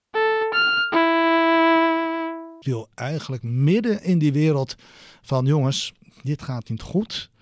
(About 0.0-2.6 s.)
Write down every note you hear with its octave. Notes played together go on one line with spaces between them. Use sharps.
A4
F6
E4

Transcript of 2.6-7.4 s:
wil eigenlijk midden in die wereld van jongens, dit gaat niet goed.